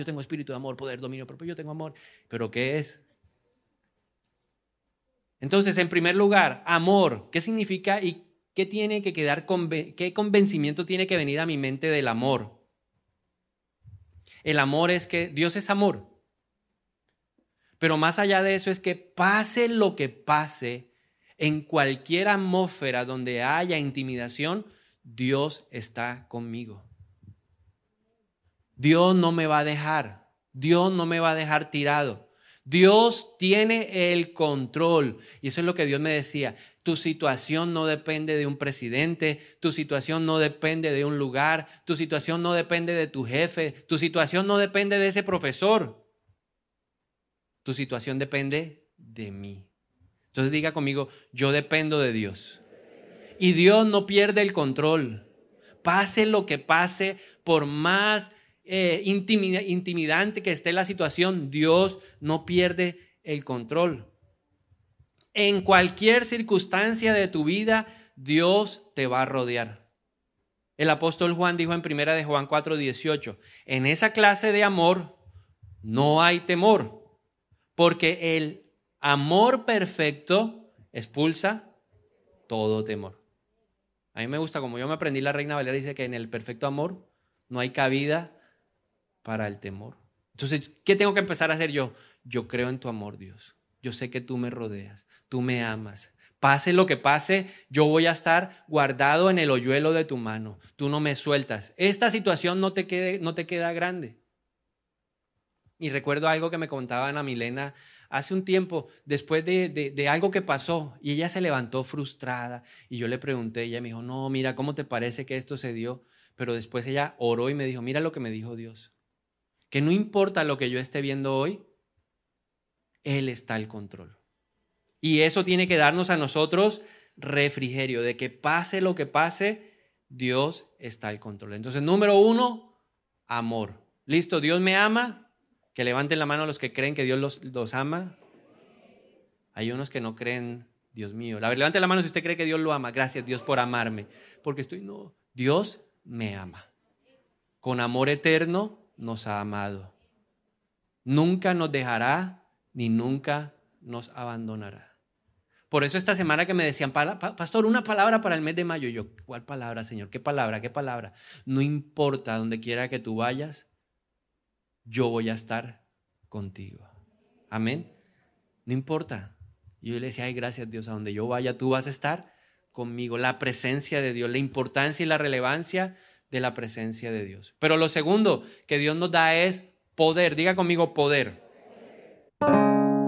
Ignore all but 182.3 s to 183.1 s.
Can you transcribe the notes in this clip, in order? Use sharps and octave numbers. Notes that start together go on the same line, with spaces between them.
D4
C#3
G#3